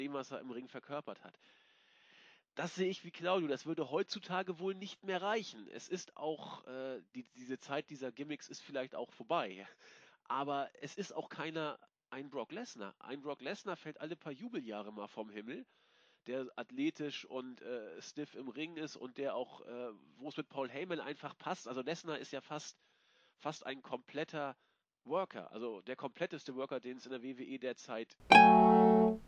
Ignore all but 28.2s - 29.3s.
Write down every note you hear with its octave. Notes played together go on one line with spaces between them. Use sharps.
F#3 A3 G5 G#5